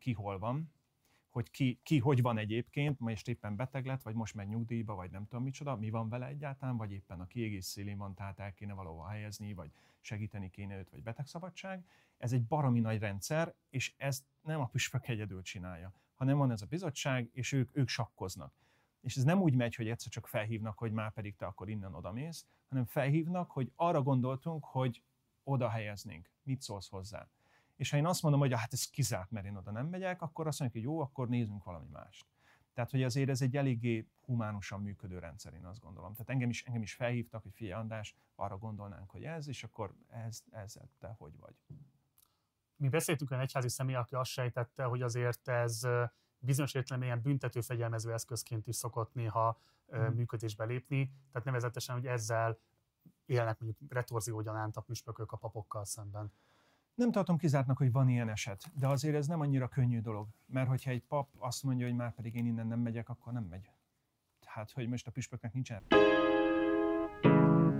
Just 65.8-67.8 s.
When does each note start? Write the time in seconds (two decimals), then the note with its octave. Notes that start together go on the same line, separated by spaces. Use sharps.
65.92 D#4 E4 G#4 C5
67.25 A2 C#3 E3 G#3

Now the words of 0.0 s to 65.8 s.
ki hol van, hogy ki, ki hogy van egyébként, most éppen beteg lett, vagy most megy nyugdíjba, vagy nem tudom micsoda, mi van vele egyáltalán, vagy éppen a kiegészítőlén van, tehát el kéne valahol helyezni, vagy segíteni kéne őt, vagy betegszabadság. Ez egy baromi nagy rendszer, és ezt nem a püspök egyedül csinálja, hanem van ez a bizottság, és ők, ők sakkoznak. És ez nem úgy megy, hogy egyszer csak felhívnak, hogy már pedig te akkor innen oda mész, hanem felhívnak, hogy arra gondoltunk, hogy oda helyeznénk. Mit szólsz hozzá? És ha én azt mondom, hogy hát ez kizárt, mert én oda nem megyek, akkor azt mondjuk, hogy jó, akkor nézzünk valami mást. Tehát, hogy azért ez egy eléggé humánusan működő rendszer, én azt gondolom. Tehát engem is, engem is felhívtak, hogy figyelj András, arra gondolnánk, hogy ez, és akkor ez, ez te hogy vagy. Mi beszéltünk olyan egyházi személy, aki azt sejtette, hogy azért ez bizonyos értelemben ilyen büntető fegyelmező eszközként is szokott néha hmm. működésbe lépni, tehát nevezetesen, hogy ezzel élnek mondjuk retorzió gyanánt a püspökök a papokkal szemben. Nem tartom kizártnak, hogy van ilyen eset, de azért ez nem annyira könnyű dolog. Mert hogyha egy pap azt mondja, hogy már pedig én innen nem megyek, akkor nem megy. Tehát, hogy most a püspöknek nincsen